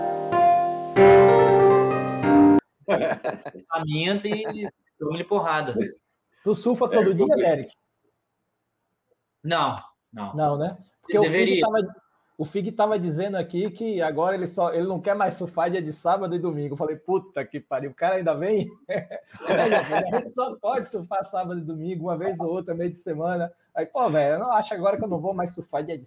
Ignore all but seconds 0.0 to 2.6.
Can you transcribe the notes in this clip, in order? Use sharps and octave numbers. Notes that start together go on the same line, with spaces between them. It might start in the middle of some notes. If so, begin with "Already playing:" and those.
Already playing: D#3 G3 C4 F4
F4
C3 G3 C4 F4 G4
A4
C5
A#4
A4
G4
G4
C5
D#5
D#5
G2 D#3 A#3